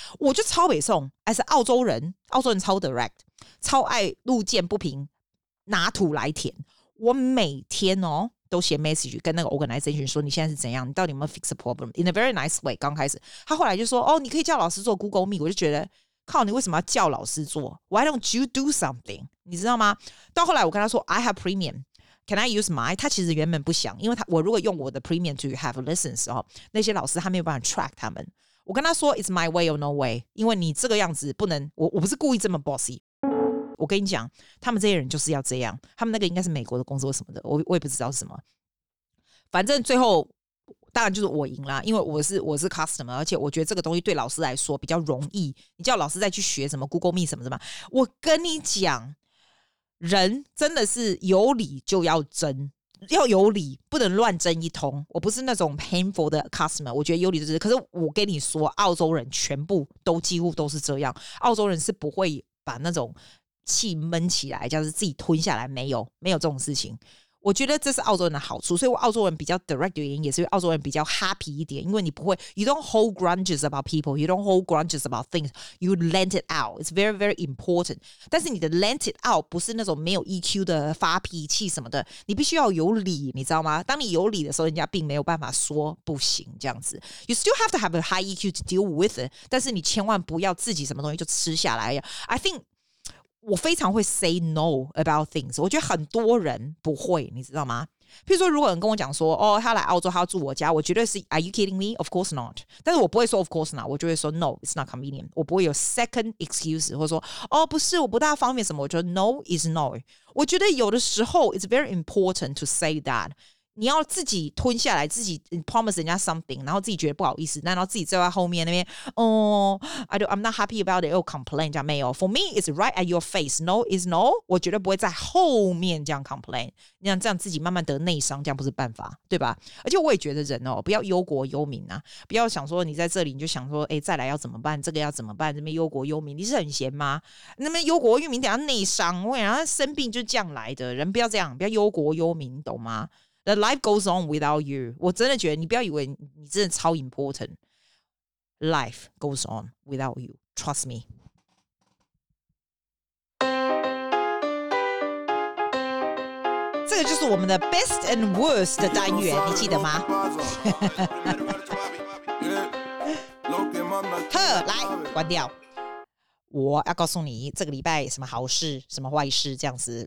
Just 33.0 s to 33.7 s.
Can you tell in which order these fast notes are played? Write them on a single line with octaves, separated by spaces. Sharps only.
C#4 B3 A4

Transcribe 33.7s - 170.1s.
我跟你讲，他们这些人就是要这样。他们那个应该是美国的工作什么的，我我也不知道是什么。反正最后 当然就是我赢啦，因为我是我是 customer，而且我觉得这个东西对老师来说比较容易。你叫老师再去学什么 Google Meet 什么什么，我跟你讲，人真的是有理就要争，要有理，不能乱争一通。我不是那种 painful 的 customer，我觉得有理就是。可是我跟你说，澳洲人全部都几乎都是这样，澳洲人是不会把那种气闷起来，就是自己吞下来，没有没有这种事情。我觉得这是澳洲人的好处，所以我澳洲人比较 direct 的原因也是因为澳洲人比较 happy 一点，因为你不会，you don't hold grudges about people，you don't hold grudges about things，you let it out，it's very very important。但是你的 let it out 不是那种没有 EQ 的发脾气什么的，你必须要有理，你知道吗？当你有理的时候，人家并没有办法说不行这样子。You still have to have a high EQ to deal with it，但是你千万不要自己什么东西就吃下来呀。I think。我非常会 say no about things，我觉得很多人不会，你知道吗？譬如说，如果有人跟我讲说，哦，他来澳洲，他要住我家，我绝对是 Are you kidding me? Of course not。但是我不会说 Of course not，我就会说 No, it's not convenient。我不会有 second excuse，或者说哦，不是，我不大方便什么。我觉得 No is no。我觉得有的时候 it's very important to say that。你要自己吞下来，自己 promise 人家 something，然后自己觉得不好意思，然后自己在后面那边哦 i do I'm not happy about it，又 complain 这样没有？For me, it's right at your face. No is no，我绝对不会在后面这样 complain。你想这样自己慢慢得内伤，这样不是办法，对吧？而且我也觉得人哦，不要忧国忧民啊，不要想说你在这里你就想说，哎，再来要怎么办？这个要怎么办？这边忧国忧民，你是很闲吗？那么忧国忧民，等下内伤，我然后生病就这样来的，人不要这样，不要忧国忧民，懂吗？The life goes on without you。我真的觉得，你不要以为你真的超 important。Life goes on without you. Trust me。这个就是我们的 best and worst 的单元，你记得吗？呵，来关掉。我要告诉你，这个礼拜什么好事，什么坏事，这样子。